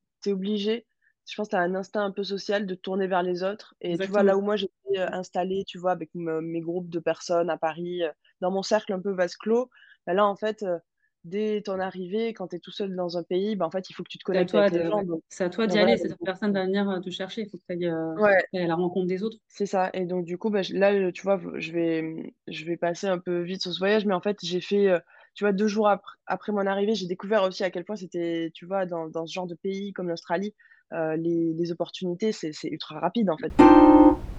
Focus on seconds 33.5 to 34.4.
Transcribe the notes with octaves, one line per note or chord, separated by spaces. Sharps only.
D4 D#4 F4 C5 G5 A5